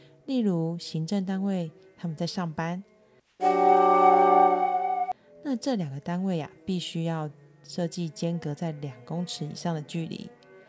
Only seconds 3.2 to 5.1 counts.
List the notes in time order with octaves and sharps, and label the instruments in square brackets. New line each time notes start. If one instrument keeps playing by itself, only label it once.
[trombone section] F#3 D4 G4 [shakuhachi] F#5